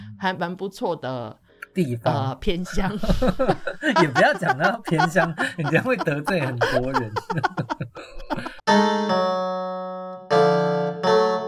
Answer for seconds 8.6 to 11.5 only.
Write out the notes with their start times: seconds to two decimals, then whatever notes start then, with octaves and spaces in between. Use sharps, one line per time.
8.67 G#3 A3 D#4 A4
9.09 F#3
10.31 D3 F3 E4
11.04 F#3 A3